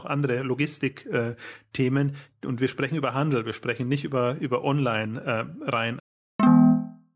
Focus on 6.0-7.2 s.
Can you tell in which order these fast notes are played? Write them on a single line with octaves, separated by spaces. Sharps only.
G#3 B3 E3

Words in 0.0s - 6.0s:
andere Logistik-Themen, und wir sprechen über Handel, wir sprechen nicht über über Online äh, rein